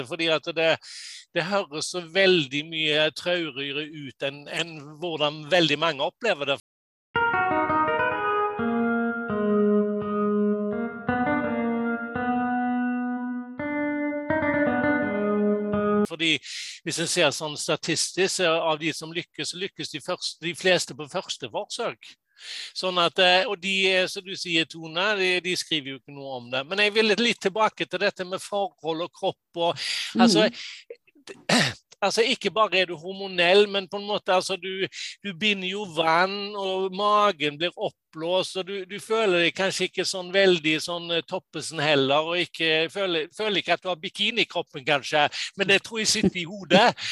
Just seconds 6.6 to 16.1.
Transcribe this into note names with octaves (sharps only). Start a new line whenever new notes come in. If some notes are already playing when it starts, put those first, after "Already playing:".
A#4
F#4
D#4
D#4
A#4
B4
G#4
A#3
G#3
G#3
A#3
B3
D4
A#3
B3
D4
D#4
D4
D4
B3
D4
G#3
G#3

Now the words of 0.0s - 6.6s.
fordi at det, det høres så veldig mye traurigere ut enn, enn hvordan veldig mange opplever det.